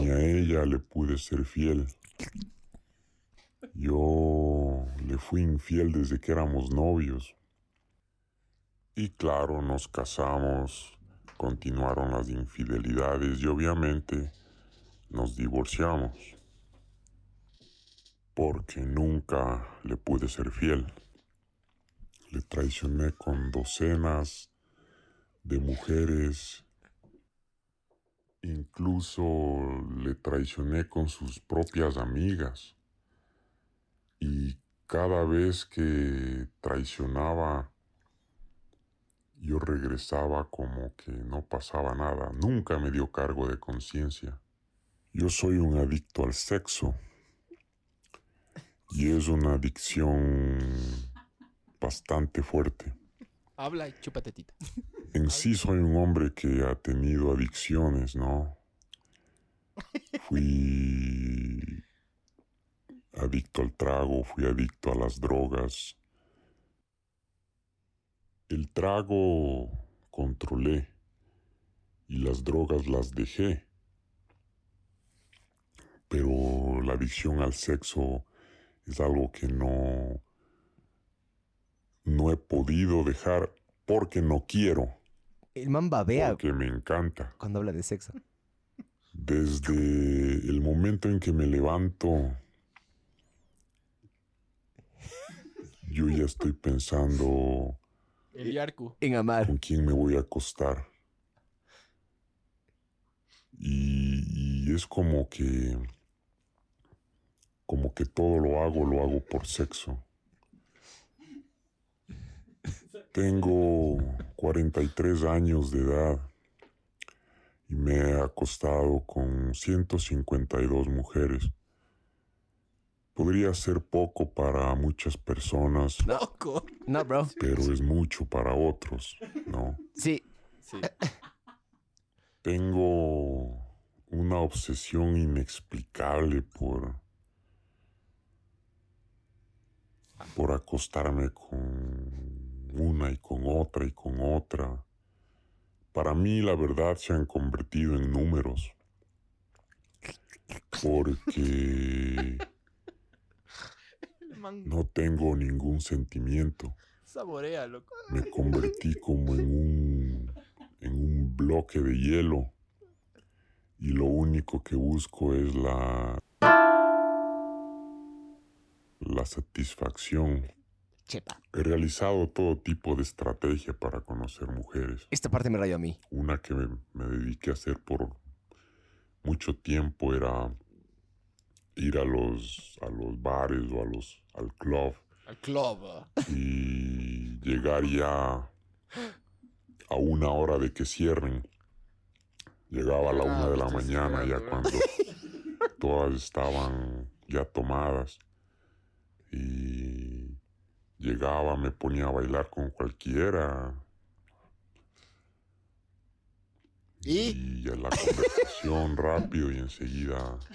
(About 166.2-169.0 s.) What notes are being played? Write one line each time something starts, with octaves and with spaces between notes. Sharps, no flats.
D4 E4 F4